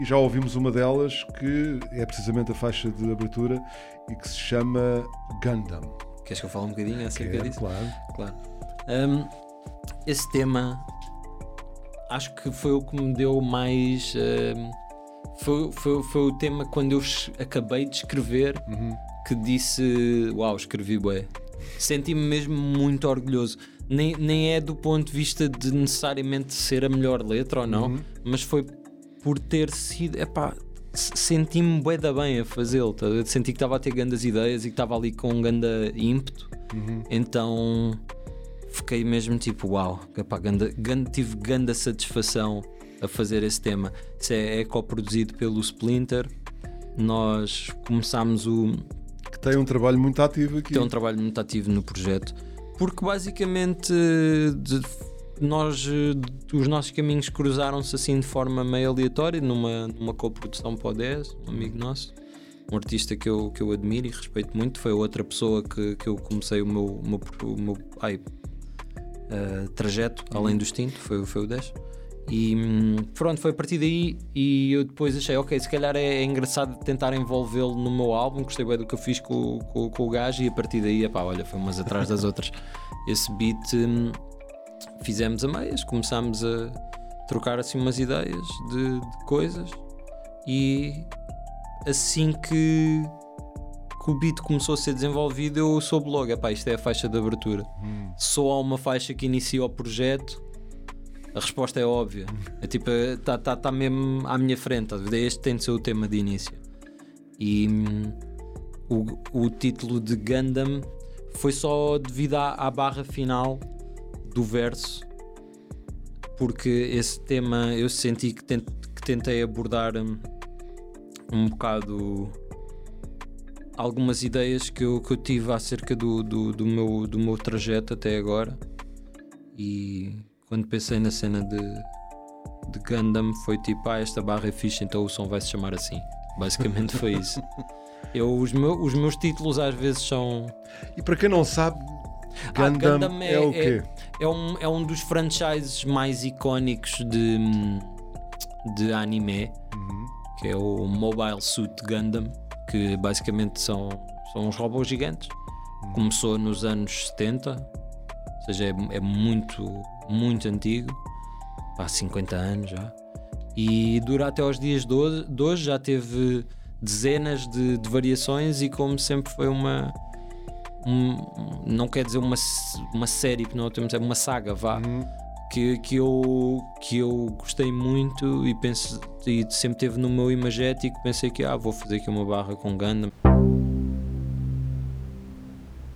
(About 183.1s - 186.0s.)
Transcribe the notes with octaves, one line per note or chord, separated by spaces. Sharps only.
C2 C3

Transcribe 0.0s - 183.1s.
e já ouvimos uma delas que é precisamente a faixa de abertura e que se chama Gundam. Queres que eu fale um bocadinho acerca Quero, disso? claro. Claro. Hum, esse tema acho que foi o que me deu mais. hum, foi, foi, foi o tema quando eu acabei de escrever Uhum. que disse: Uau, escrevi bué. Senti-me mesmo muito orgulhoso. Nem, nem é do ponto de vista de necessariamente ser a melhor letra ou não, Uhum. mas foi por ter sido. Epá, senti-me bué da bem a fazê-lo. tá? Senti que estava a ter grandes ideias e que estava ali com um grande ímpeto. Uhum. Então fiquei mesmo tipo, uau, epá, ganda, ganda, tive grande satisfação a fazer esse tema. Isso é, é coproduzido pelo Splinter. Nós começámos o, Que tem um trabalho muito ativo aqui. tem um trabalho muito ativo no projeto, porque basicamente de- nós, os nossos caminhos cruzaram-se assim de forma meio aleatória numa, numa coprodução para o 10, um amigo nosso, um artista que eu, que eu admiro e respeito muito. Foi outra pessoa que, que eu comecei o meu, o meu, o meu- ai, uh, trajeto além do instinto, foi, foi o 10. E hum, pronto, foi a partir daí e eu depois achei, ok, se calhar é, é engraçado tentar envolvê-lo no meu álbum, gostei bem do que eu fiz com, com, com o gajo e a partir daí, epá, olha, foi umas atrás das outras. Esse beat hum, fizemos a meias, começámos a trocar assim umas ideias de, de coisas e assim que, que o beat começou a ser desenvolvido eu soube logo, epá, isto é a faixa de abertura. Só há uma faixa que inicia o projeto a resposta é óbvia. É tipo, está tá, tá mesmo à minha frente. tá? Este tem de ser o tema de início. E hum, o, o título de Gundam foi só devido à, à barra final do verso, porque esse tema eu senti que, que tentei abordar um, um bocado algumas ideias que eu, que eu tive acerca do, do, do, meu, do meu trajeto até agora. E quando pensei na cena de, de Gundam, foi tipo: ah, esta barra é fixe, então o som vai se chamar assim. Basicamente foi isso. Eu, os, meu, os meus títulos às vezes são. E para quem não sabe, Ah, Gundam, Gundam é, o quê? É um, é um dos franchises mais icónicos de, de anime, que é o Mobile Suit Gundam, que basicamente são, são uns robôs gigantes. Começou nos anos 70, ou seja, é, é muito, muito antigo, há 50 anos já. E dura até aos dias de hoje, já teve dezenas de, de variações e como sempre foi uma, um- não quer dizer uma, uma série, porque não temos é uma saga, vá, que, que, eu, que eu gostei muito e, penso, e sempre teve no meu imagético. Pensei que ah, vou fazer aqui uma barra com Gundam,